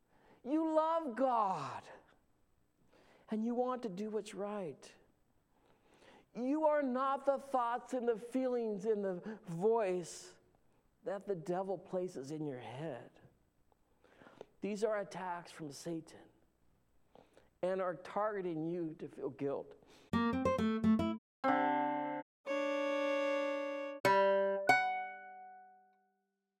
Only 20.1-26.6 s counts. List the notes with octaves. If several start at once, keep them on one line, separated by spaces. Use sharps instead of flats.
A#3
C4
C5
A3
A3
E4
D3 C4
D4 C#5
G3
F#5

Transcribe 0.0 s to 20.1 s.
You love God. And you want to do what's right. You are not the thoughts and the feelings and the voice that the devil places in your head. These are attacks from Satan. and are targeting you to feel guilt.